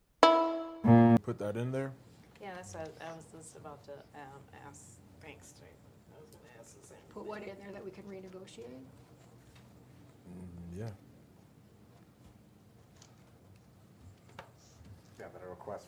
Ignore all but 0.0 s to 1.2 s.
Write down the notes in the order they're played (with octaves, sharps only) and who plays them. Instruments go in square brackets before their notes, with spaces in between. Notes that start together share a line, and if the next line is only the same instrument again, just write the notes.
[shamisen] E4
[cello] A#2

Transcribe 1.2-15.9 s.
put that in there? Yeah, that's what I was just about to, um, ask, thanks, Jake. I was gonna ask the same. Put what in there that we can renegotiate? Mm, Yeah. Yeah, but a request